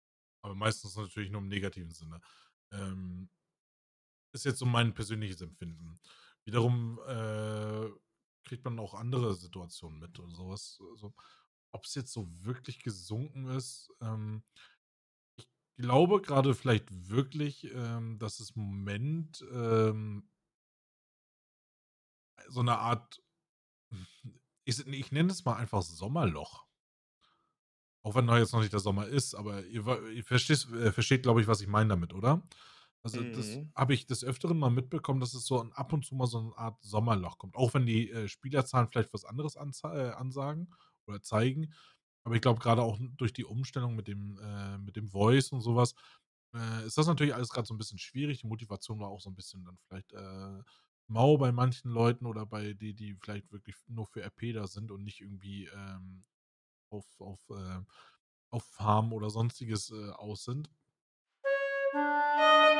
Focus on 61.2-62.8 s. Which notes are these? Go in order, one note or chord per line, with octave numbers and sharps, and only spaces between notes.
C#5
D4
D#5